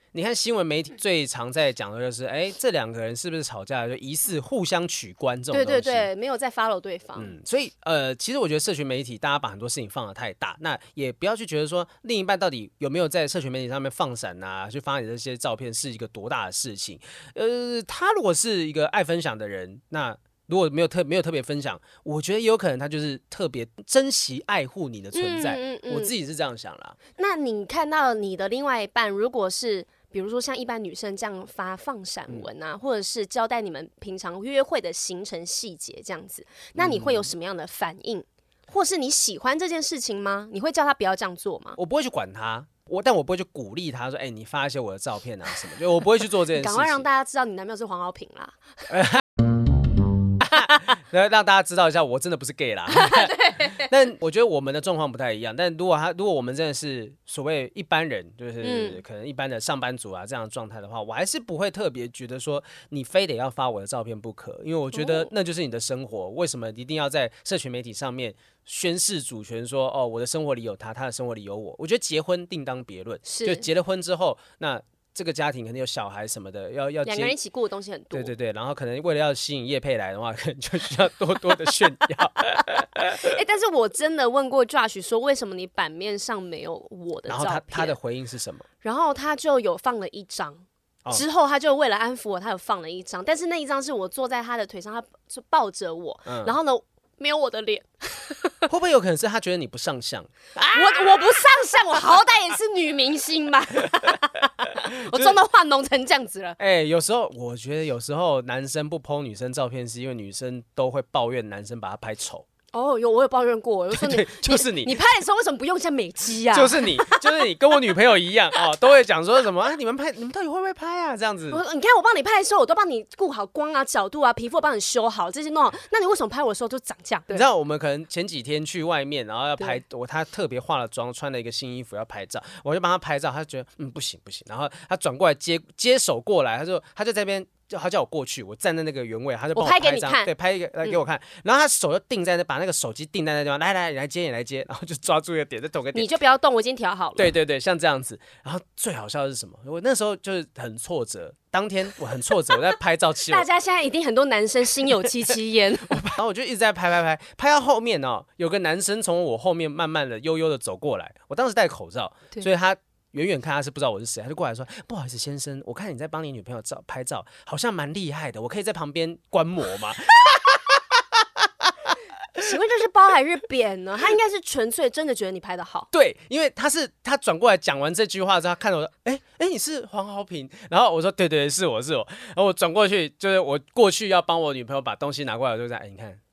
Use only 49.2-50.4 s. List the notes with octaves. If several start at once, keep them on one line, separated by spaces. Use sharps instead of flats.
A#2
C#2
E1
G2